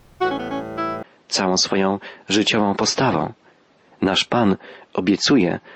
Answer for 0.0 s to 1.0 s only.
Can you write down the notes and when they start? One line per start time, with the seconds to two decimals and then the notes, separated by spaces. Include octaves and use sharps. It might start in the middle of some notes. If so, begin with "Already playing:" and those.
0.21 A2 E3 G3 F#4
0.30 C#4
0.40 B3
0.49 C#4
0.77 E4